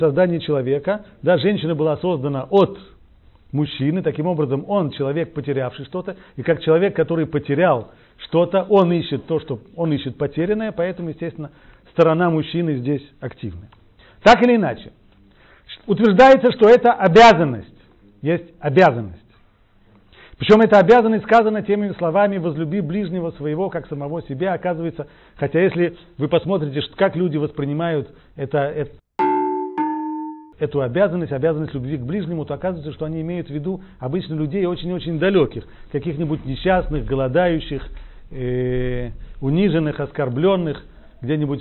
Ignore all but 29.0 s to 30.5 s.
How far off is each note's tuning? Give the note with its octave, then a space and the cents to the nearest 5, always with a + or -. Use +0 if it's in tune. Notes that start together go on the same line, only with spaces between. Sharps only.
D4 +40 F#4 +0 A5 +0
D#4 +0 A5 +40